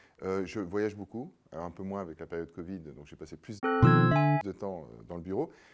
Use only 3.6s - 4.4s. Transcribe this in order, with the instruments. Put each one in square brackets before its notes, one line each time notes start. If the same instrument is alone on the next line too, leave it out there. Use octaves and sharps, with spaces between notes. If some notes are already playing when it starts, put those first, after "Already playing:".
[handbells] C4 A4 F#6
[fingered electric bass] B2 D#3 F3 [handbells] C6 E6 G#6
[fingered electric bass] D3 [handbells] E5 G#5